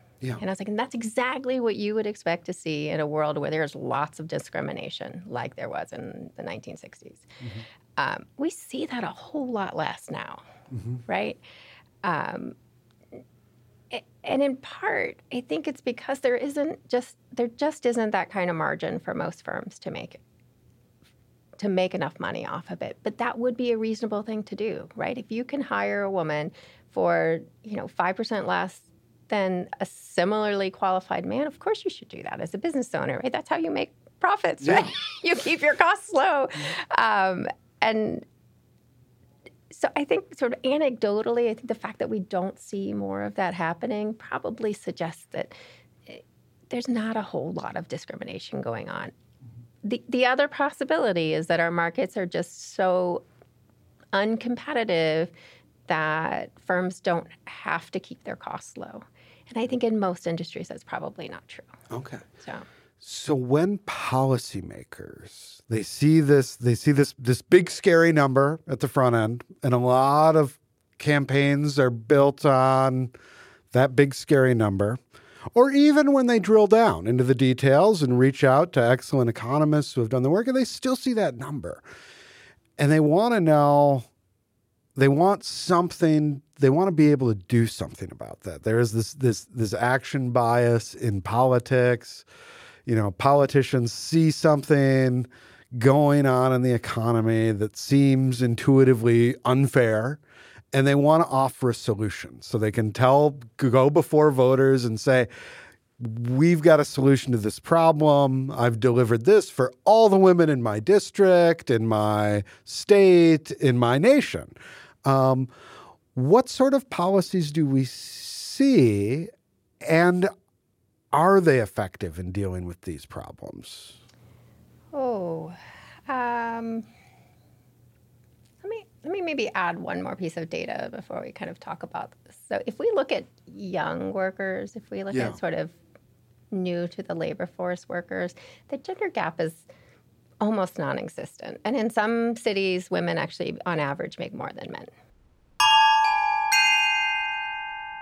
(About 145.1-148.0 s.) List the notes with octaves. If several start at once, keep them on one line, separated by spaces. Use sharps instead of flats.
A5 B5 D6 G#6
G#5
G6 C7 D#7 F7